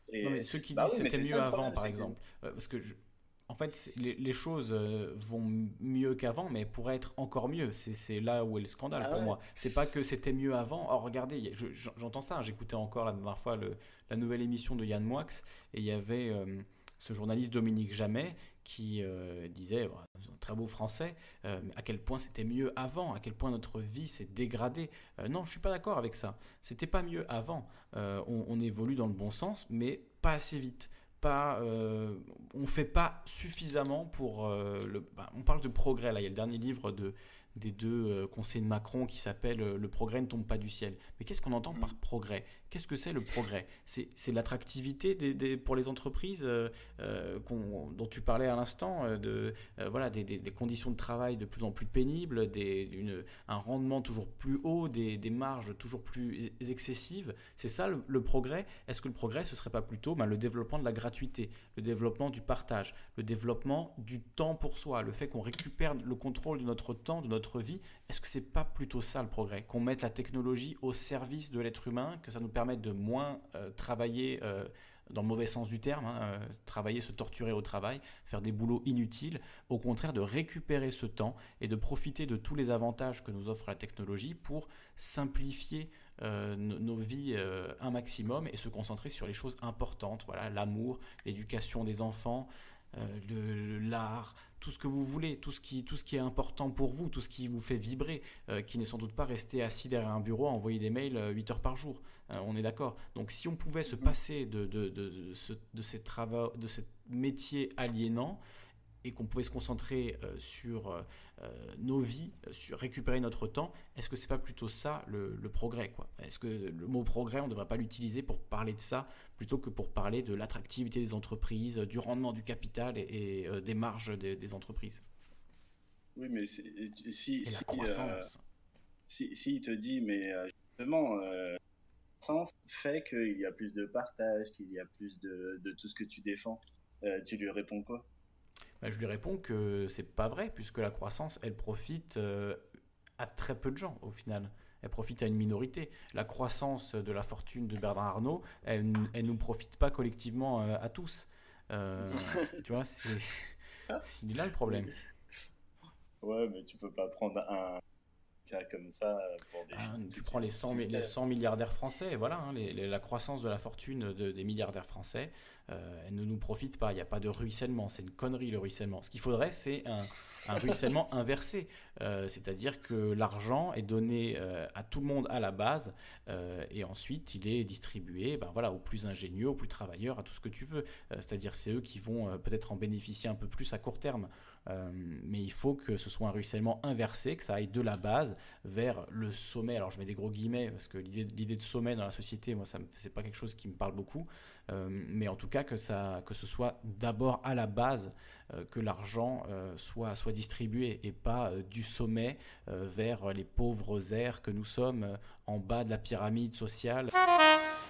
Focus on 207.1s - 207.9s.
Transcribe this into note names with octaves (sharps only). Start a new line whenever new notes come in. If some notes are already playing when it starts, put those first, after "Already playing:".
F#4
F4
D#4